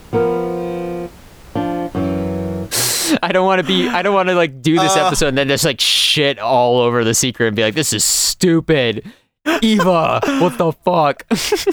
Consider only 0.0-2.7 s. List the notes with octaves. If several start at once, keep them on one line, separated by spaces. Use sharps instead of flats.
F3 B3 A#4
F3 D4
F#2 E3